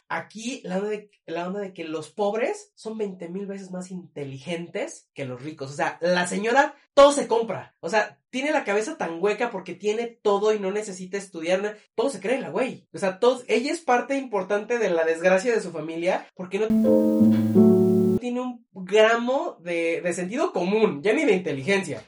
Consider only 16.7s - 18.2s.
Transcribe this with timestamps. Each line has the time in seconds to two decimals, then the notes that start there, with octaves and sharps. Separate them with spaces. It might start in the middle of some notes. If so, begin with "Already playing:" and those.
Already playing: A3
16.84 D#4 A4 C5
17.20 A2
17.55 F#3 A3